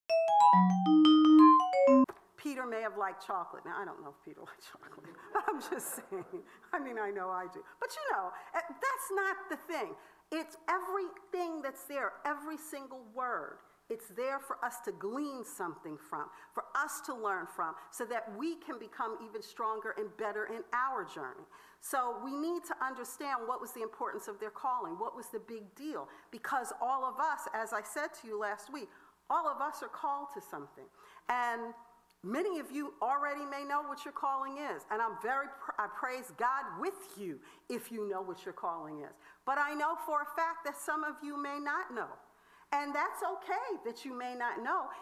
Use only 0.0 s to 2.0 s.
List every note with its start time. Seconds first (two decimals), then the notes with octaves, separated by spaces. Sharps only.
0.10 E5
0.28 G#5
0.40 B5
0.53 F#3
0.70 G5
0.86 D#4
1.05 D#4
1.25 D#4
1.39 C6
1.60 F#5
1.73 C#5
1.87 C4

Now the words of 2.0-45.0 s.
Peter may have liked chocolate. Now, I don't know if Peter liked chocolate, but I'm just saying. I mean, I know I do. But you know, eh, that's not the thing. It's everything that's there, every single word. It's there for us to glean something from, for us to learn from, so that we can become even stronger and better in our journey. So we need to understand what was the importance of their calling, what was the big deal, because all of us, as I said to you last week, all of us are called to something. And Many of you already may know what your calling is, and I'm very I praise God with you if you know what your calling is. But I know for a fact that some of you may not know. And that's okay that you may not know.